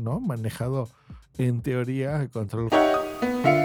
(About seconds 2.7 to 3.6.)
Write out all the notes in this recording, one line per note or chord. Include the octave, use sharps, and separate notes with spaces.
D#4 G4 C#5 E5 F#5
D#6
B3
D3 F4 E5 F5 C#7